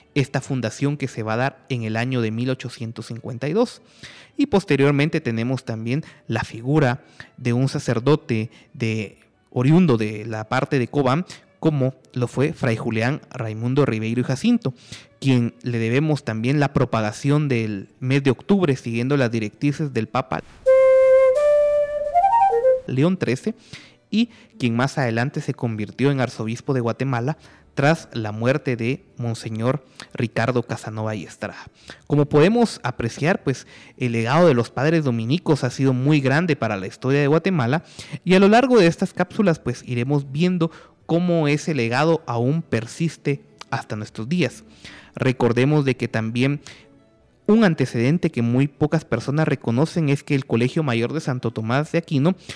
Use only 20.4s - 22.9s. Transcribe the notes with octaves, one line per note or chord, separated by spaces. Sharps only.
C5
D5
D5
F5
G5
A#5
G5
A#4
C5